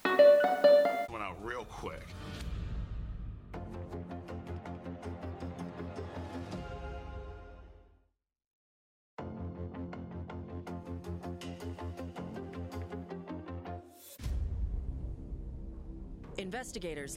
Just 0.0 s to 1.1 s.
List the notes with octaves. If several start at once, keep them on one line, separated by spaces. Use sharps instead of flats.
F#4
D5
F#5
D5
F5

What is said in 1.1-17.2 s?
one out real quick. Investigators